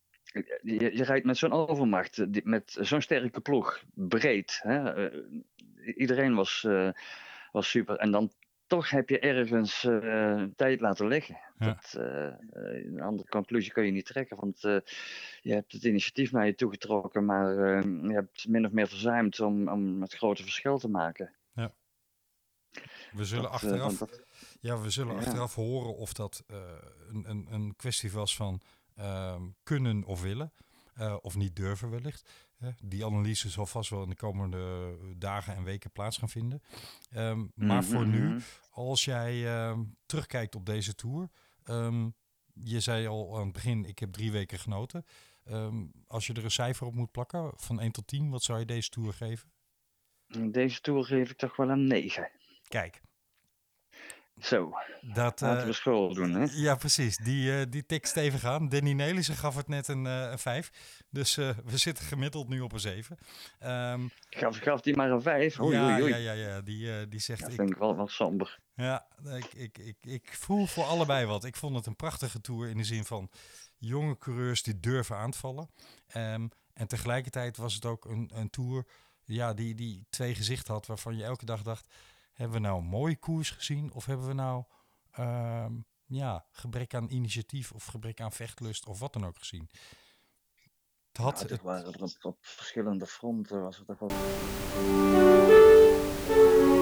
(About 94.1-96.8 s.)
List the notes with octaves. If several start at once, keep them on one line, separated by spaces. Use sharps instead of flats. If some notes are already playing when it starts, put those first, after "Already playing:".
Already playing: G3 D4
G3 D4
F#4
A4
F#3 C#4 A4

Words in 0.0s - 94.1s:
je, je rijdt met zo'n overmacht, met zo'n sterke ploeg, breed. Hè? Iedereen was, was super. En dan toch heb je ergens eh, tijd laten liggen. Ja. Dat, eh, een andere conclusie kun je niet trekken, want eh, je hebt het initiatief naar je toegetrokken, maar je hebt min of meer verzuimd om, om het grote verschil te maken. We zullen Dat, achteraf, dat- ja, we zullen ja. achteraf horen of dat een, een, een kwestie was van ehm, kunnen of willen. Eh, of niet durven wellicht. Die analyse zal vast wel in de komende dagen en weken plaats gaan vinden. Ehm, maar voor nu, Mhm. als jij ehm, terugkijkt op deze tour. ehm, je zei al aan het begin, ik heb drie weken genoten. Als je er een cijfer op moet plakken, van 1 tot 10, wat zou je deze tour geven? Deze tour geef ik toch wel een 9. Kijk, Zo, dat, laten eh, we school doen, hè? Ja, precies. Die, eh die tikt stevig aan. Danny Nelissen gaf het net een, eh, een 5. Dus eh, we zitten gemiddeld nu op een 7. Ehm, Gaf, gaf die maar een 5. Oei, ja, oei, oei. ja, ja, ja, die, eh, die zegt... Dat ik, vind ik wel, wel somber. ja, ik, ik, ik, ik voel voor allebei wat. Ik vond het een prachtige tour in de zin van jonge coureurs die durven aan te vallen. Ehm, en tegelijkertijd was het ook een, een tour ja, die, die twee gezichten had waarvan je elke dag dacht... Hebben we nou een mooie koers gezien of hebben we nou ehm, ja, gebrek aan initiatief of gebrek aan vechtlust of wat dan ook gezien? Het had, Ja, het, het waren er op, op verschillende fronten was er toch wel